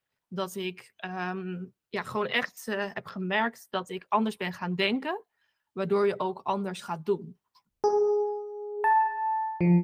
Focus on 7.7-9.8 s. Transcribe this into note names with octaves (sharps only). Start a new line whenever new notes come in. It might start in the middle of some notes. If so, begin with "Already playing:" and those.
G#4
A5
F3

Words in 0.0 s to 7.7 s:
Dat ik um, ja, gewoon echt uh, heb gemerkt dat ik anders ben gaan denken, waardoor je ook anders gaat doen.